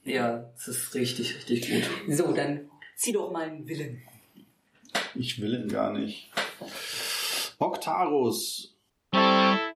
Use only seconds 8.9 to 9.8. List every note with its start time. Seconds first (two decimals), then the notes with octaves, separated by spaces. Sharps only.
9.14 G3 C4 E4 A4 C#6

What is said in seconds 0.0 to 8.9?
Ja, das ist richtig, richtig gut. So, dann zieh doch mal einen Willen. Ich will ihn gar nicht. Oktarus,